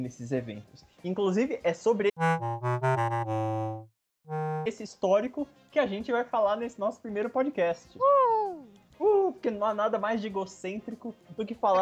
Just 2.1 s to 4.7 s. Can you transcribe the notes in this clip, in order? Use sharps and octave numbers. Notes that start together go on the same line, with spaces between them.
E3
A#2
B2
C3
A#2
A#2
A2
D#3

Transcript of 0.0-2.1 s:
nesses eventos. Inclusive, é sobre